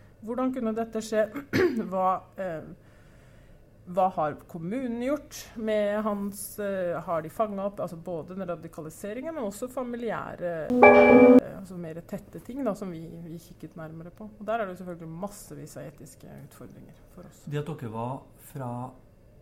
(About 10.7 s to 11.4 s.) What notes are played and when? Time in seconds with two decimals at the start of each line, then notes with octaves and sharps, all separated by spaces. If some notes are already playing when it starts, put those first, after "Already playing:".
Already playing: B3
10.82 G#4 D5 G#5
11.10 B3
11.14 C4